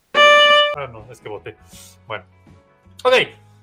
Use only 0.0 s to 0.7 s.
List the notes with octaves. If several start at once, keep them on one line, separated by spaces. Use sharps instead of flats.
D5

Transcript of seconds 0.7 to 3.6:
Ah, no, es que voté. Bueno. Ok.